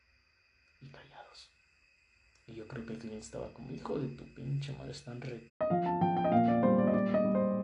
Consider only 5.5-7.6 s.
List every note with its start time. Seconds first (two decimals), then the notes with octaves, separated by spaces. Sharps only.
5.61 D#5
5.70 F3 F5
5.86 A5
6.01 F3 G5
6.17 G5
6.24 D#5
6.32 A#2 F5
6.48 D5
6.63 G3 C5
6.78 D5
6.87 D#5
6.93 G3 D5
7.14 D#5
7.25 G3
7.35 C5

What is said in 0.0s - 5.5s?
Y callados. Y yo creo que el cliente estaba como, hijo de tu pinche madre, están re